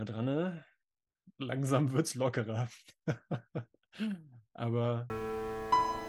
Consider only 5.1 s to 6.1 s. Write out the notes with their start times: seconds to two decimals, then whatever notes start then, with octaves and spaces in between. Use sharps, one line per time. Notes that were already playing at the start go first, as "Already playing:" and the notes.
Already playing: A2 A3
5.72 B5